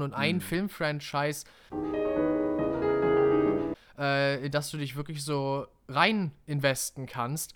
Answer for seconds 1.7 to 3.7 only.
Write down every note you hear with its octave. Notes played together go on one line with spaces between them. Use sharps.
E2 D#3 G4
G#4
D#5
C#5
E2 D#3 B4
B4
E2 C#3 E3 D#5
A#4
G#4
A#4
E2 C#3 E3 G#4
G4
D#4
G2 E3